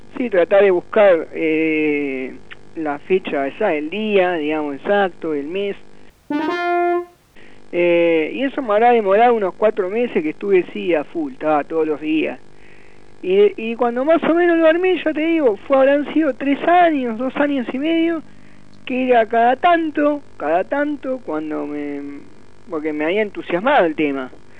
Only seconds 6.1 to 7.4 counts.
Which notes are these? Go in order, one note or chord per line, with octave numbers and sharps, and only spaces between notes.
D4
D#4
F4